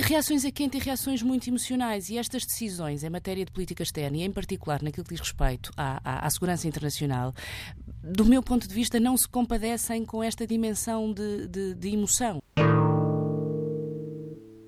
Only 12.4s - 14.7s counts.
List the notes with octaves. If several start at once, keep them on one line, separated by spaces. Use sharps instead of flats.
A2 D#3 D4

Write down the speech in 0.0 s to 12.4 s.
Reações a quente e reações muito emocionais. E estas decisões em matéria de política externa e, em particular, naquilo que diz respeito à, à, à segurança internacional, do meu ponto de vista, não se compadecem com esta dimensão de, de, de emoção,